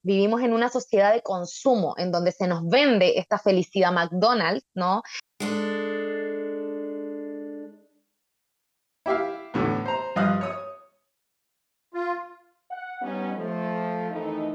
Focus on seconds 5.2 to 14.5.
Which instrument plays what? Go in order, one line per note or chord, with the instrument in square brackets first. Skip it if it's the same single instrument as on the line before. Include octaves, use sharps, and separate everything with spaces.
[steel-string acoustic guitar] G#3 D4 A4
[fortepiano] E4 G4 E5 F5
E2 A2 D3
C5 A#5
G2 F3 D#5 F5 D#6 F#6
C#5 D#6
[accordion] F4
[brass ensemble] F#5
G3 B3 C#4 D#4
F3 A3
F2 D#3 E3 A3 D#4